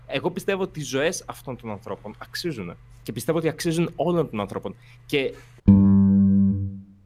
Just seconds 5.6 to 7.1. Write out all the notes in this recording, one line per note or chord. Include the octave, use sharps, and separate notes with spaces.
G2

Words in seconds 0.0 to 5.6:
Εγώ πιστεύω ότι οι ζωές αυτών των ανθρώπων αξίζουν. Και πιστεύω ότι αξίζουν όλων των ανθρώπων. Και